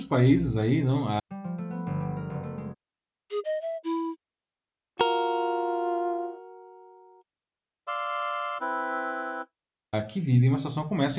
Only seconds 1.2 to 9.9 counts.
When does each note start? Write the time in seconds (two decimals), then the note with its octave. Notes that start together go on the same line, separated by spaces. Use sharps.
1.31 G3
1.44 F3
1.58 A3
1.71 B3
1.87 G1
2.00 G3
2.17 A#4
2.30 F#1
2.43 A3
2.58 G#3
3.31 G#4
3.45 D#5
3.61 E5
3.84 E4
5.00 F4 F#4 A#4
7.87 D5 F5 C6 E6
8.61 C4 E4 B4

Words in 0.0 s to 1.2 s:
países aí não,